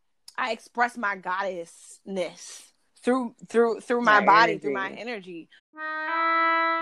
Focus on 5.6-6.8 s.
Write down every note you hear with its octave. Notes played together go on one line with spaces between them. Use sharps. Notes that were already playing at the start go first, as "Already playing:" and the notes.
D#4
E4